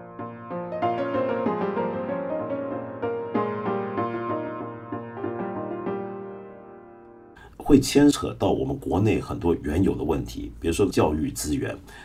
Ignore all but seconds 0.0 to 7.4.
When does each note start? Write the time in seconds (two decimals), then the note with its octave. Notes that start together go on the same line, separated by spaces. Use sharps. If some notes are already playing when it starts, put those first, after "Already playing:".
Already playing: A#2 F3
0.19 A#2
0.51 F3
0.72 D#5
0.82 A#2 F4 F5
0.98 C#4 C#5
1.14 A#2 C4 C5
1.29 A#3 A#4
1.46 F3 G#3 G#4
1.61 G3 G4
1.76 F3 A#3 A#4
1.93 C4 C5
2.08 F3 C#4 C#5
2.30 D#4 D#5
2.39 A#2
2.50 C#4 C#5
2.71 A#2 C4 C5
3.02 A#2 A#3 A#4
3.34 A#2 G#3 G#4
3.65 A#2 G3 G4
3.97 A#2 F4
4.14 F4
4.29 A#2 D#4
4.45 D#4
4.60 A#2
4.92 A#2
5.17 G4
5.23 A#2 F4
5.39 G3 G4
5.55 A#2 D#4
5.71 F4
5.86 A#2 G3 G4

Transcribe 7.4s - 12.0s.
会牵扯到我们国内很多原有的问题，比如说教育资源。